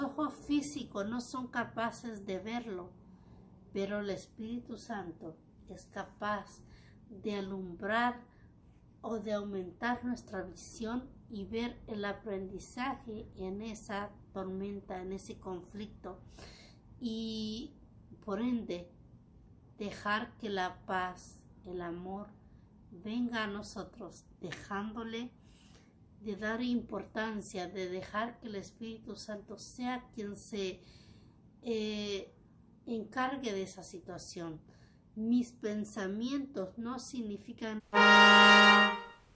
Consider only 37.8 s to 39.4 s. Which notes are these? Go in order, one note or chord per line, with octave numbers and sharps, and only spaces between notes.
G3 G#3 A#4 A#5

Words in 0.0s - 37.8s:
ojos físicos no son capaces de verlo, pero el Espíritu Santo es capaz de alumbrar o de aumentar nuestra visión y ver el aprendizaje en esa tormenta, en ese conflicto y por ende dejar que la paz, el amor venga a nosotros, dejándole de dar importancia, de dejar que el Espíritu Santo sea quien se eh, encargue de esa situación. Mis pensamientos no significan